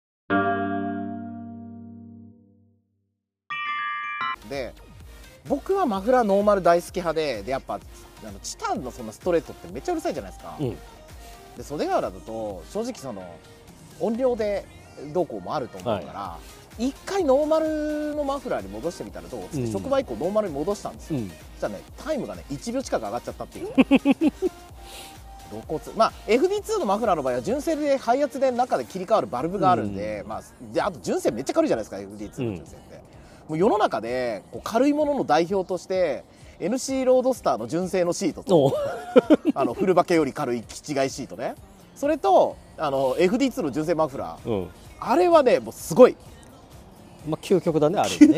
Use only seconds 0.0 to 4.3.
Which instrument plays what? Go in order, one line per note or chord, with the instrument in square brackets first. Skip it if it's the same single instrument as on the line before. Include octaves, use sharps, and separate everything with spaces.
[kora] G2 A#3
[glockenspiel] D6 A#6 D7 E7 F#7
D6 A6 C7
G#6
D7
C6 E6 F6 B6 F#7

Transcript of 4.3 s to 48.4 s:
で僕はマフラーノーマル大好き派ででやっぱあのチタンのそのストレートってめっちゃうるさいじゃないですか、うんで袖ヶ浦だと正直その音量でどうこうもあると思うから、一回ノーマルのマフラーに戻してみたらどうっつって、うん。職場以降ノーマルに戻したんですよ、うん。そしたらねタイムがね1秒近く上がっちゃったっていう。露骨。まあ FD2 のマフラーの場合は純正で排圧で中で切り替わるバルブがあるんで,、まあ、であと純正めっちゃ軽いじゃないですか FD2 の純正って、もう世の中でこう軽いものの代表として NC ロードスターの純正のシートとお あのフルバケより軽い気違いシートね。それとあの FD2 の純正マフラー。うん。あれはねもうすごい。まあ究極だねあれね。